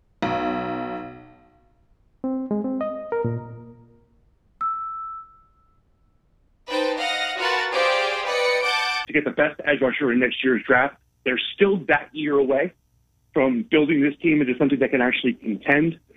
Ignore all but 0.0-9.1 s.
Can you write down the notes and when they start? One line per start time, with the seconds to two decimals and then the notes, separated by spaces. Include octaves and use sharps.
0.22 B1
2.24 C4
2.51 G#3
2.64 C4
2.81 D#5
3.12 A#4
3.25 A#2
4.61 E6
6.67 D#4 B4 C5 G5 A5
6.99 D#5 F5 F#5 A#6
7.37 F4 F#4 A#4 B4 F#5 A5
7.72 G4 G#4 C5 D5 F5 G5
8.25 B4 D5 D#5 G5 C#7
8.62 F#5 A5 D6 G6 D7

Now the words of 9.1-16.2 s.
to get the best edge rusher in next year's draft. They're still that year away from building this team into something that can actually contend.